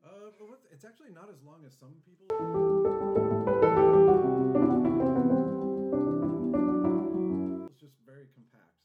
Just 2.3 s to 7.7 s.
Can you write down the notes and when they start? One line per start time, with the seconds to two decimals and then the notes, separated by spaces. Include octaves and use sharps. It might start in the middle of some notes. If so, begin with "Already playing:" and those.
Already playing: A4
2.39 E3
2.54 G3 G4
2.69 G3
2.85 G3 A4
3.01 G3
3.16 A2 A4
3.31 A2
3.46 G3 B4
3.62 E3 A4
3.77 E3 G4
3.93 G3 G4
4.08 G3 F#4
4.23 C3
4.38 C3
4.54 E2 D4
4.62 E4
4.70 E2 F#4
4.84 C3 E4
5.00 C3 C4
5.15 E3 B3
5.30 G3 C4
5.46 G3
5.61 G3
5.76 G3
5.92 C3 D4
6.07 E3
6.22 G3 E4
6.38 E2
6.54 F#3 D4
6.68 F#3
6.83 F#3 E4
6.99 F#3
7.14 F#3
7.30 F#2